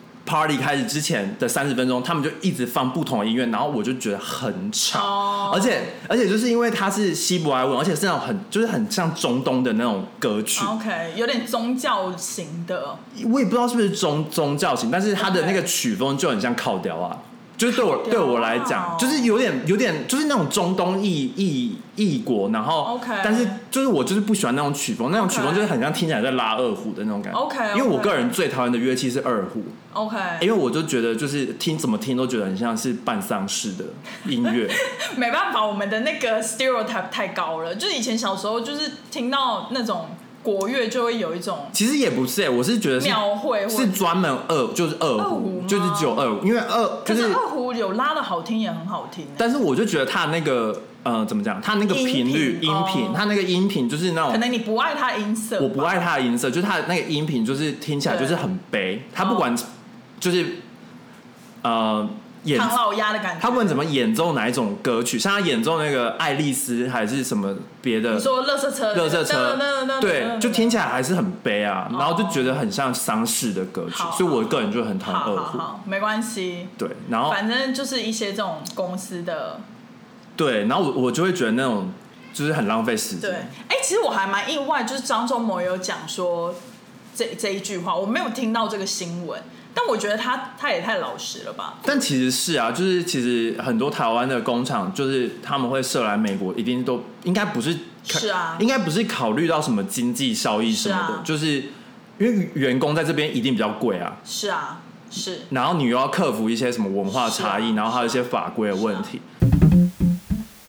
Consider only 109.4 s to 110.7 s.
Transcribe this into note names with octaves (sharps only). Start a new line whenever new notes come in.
C3
D3
D#3
F3
F3
A3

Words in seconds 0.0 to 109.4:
party 开始之前的三十分钟，他们就一直放不同的音乐，然后我就觉得很吵，哦而且而且就是因为它是希伯来文，而且是那种很就是很像中东的那种歌曲，OK，有点宗教型的。我也不知道是不是宗宗教型，但是它的那个曲风就很像靠调啊。就是对我对我来讲，就是有点有点就是那种中东异异异国，然后 OK 但是就是我就是不喜欢那种曲风，那种曲风就是很像听起来在拉二胡的那种感觉。OK，OK 因为我个人最讨厌的乐器是二胡，OK，因为我就觉得就是听怎么听都觉得很像是办丧事的 音乐。没办法，我们的那个 stereotype 太高了。就是以前小时候，就是听到那种国乐，就会有一种其实也不是、欸，我是觉得是庙会是专门二就是二二胡就是只有二胡，因为二就是是二胡有拉的好听，也很好听欸。但是我就觉得他那个呃怎么讲，它那个频率音频音频哦，它那个音频就是那种可能你不爱它的音色，我不爱它的音色，就是它的那个音频就是听起来就是很悲，它不管就是呃演唐老鸭的感觉。他不管怎么演奏哪一种歌曲，像他演奏那个爱丽丝还是什么别的你说乐色车，乐色车？对，就听起来来还是很悲啊，然后就觉得很像丧事的歌曲好，所以我个人就很讨厌好二胡。好好，没关系，对，然后反正就是一些这种公司的对，然后我我就会觉得那种就是很浪费时对，间。哎、其实我还蛮意外，就是张忠谋有讲说这这一句话，我没有听到这个新闻，但我觉得他他也太老实了吧？但其实是啊，就是其实很多台湾的工厂，就是他们会设来美国，一定都应该不是是啊应该不是考虑到什么经济效益什么的，是啊就是因为员工在这边一定比较贵啊，是啊，是然后你又要克服一些什么文化差异，啊然后还有一些法规的问题，